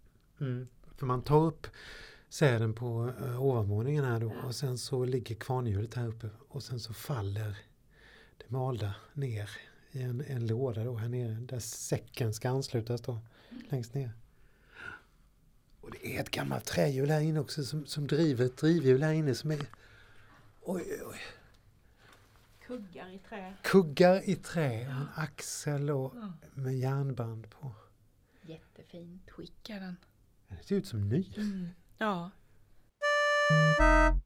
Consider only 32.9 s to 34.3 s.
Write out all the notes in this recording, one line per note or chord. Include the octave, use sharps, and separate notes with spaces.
D5
D#3
F1 D#4 E5